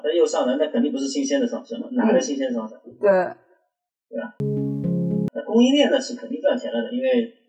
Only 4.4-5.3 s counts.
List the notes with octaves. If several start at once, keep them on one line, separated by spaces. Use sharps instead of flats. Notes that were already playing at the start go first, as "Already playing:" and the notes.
Already playing: C#3 G#3
C#4
F3
G#3